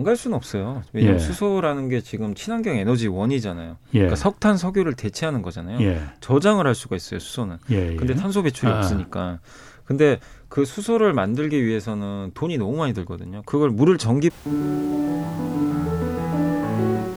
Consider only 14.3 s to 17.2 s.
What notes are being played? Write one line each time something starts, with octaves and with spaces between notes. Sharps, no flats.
D3
F#3
D3
D4
E3
G2
B3
D3
E2
A4
B3
E3
D4
E3
A2
F#4
F#3